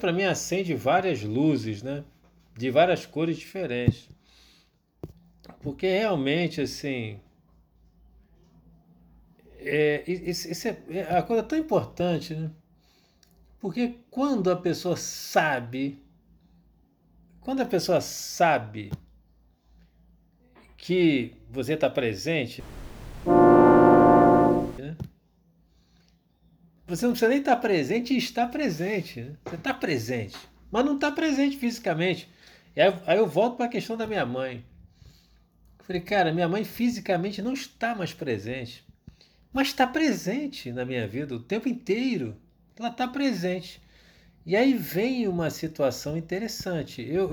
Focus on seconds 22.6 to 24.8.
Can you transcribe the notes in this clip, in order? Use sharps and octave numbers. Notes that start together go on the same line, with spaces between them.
D#2 B2 F3 D4 F4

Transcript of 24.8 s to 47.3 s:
né? você não precisa nem estar presente e estar presente. Né? Você está presente, mas não está presente fisicamente. E aí, aí eu volto para a questão da minha mãe. Eu falei, cara, minha mãe fisicamente não está mais presente, mas está presente na minha vida o tempo inteiro. Ela está presente. E aí vem uma situação interessante. Eu,